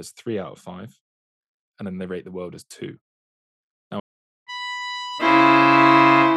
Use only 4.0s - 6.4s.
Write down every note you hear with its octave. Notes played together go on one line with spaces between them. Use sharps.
B5
C#3 E4 C5